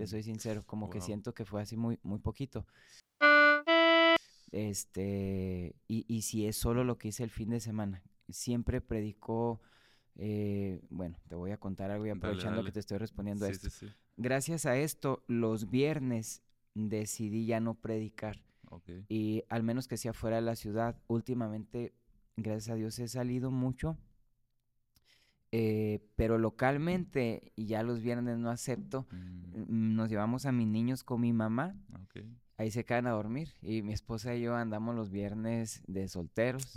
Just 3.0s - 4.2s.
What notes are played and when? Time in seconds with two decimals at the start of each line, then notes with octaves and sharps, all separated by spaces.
3.22 D4
3.68 E4